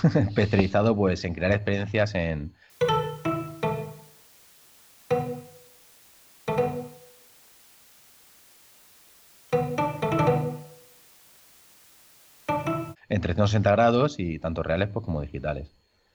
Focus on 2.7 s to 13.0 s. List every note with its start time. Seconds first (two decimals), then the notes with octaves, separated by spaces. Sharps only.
2.81 B4
2.89 A4
3.25 E4
3.63 A3
5.11 B3
6.48 A3
6.58 B3
9.53 B3
9.78 D4
10.03 A3
10.12 E4
10.19 D4
10.27 B3
12.49 D4
12.67 E4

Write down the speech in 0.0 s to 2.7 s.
especializado pues en crear experiencias en,